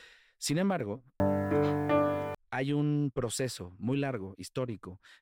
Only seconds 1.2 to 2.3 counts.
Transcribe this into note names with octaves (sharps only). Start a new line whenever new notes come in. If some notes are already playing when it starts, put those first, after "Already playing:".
Already playing: G2 D3
D3
D4